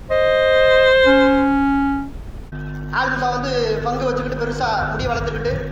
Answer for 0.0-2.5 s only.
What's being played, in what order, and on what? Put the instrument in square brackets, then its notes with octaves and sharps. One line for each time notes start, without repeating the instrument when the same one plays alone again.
[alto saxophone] C5 [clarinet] D#5
[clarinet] C#4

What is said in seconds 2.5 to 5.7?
ஆலிம்சா வந்து பங்கு வச்சுக்கிட்டு பெருசாக முடி வளர்த்துக்கிட்டு